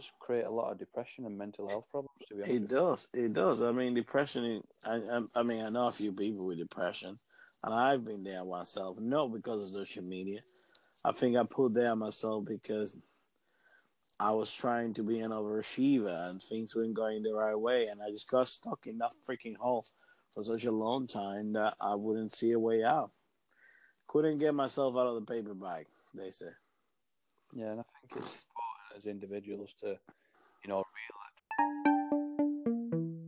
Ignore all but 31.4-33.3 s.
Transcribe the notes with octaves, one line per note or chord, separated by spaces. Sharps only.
A5
D4 G#5 A#5
D4 G5 A5
D4
D4
A#3
E3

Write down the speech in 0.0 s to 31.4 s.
does create a lot of depression and mental health problems. To be honest, It does. It does. I mean, depression. I, I, I mean, I know a few people with depression, and I've been there myself. Not because of social media. I think I put there myself because I was trying to be an overachiever, and things weren't going the right way, and I just got stuck in that freaking hole for such a long time that I wouldn't see a way out. Couldn't get myself out of the paper bag. They say. Yeah, and I think it's important as individuals to, you know, realize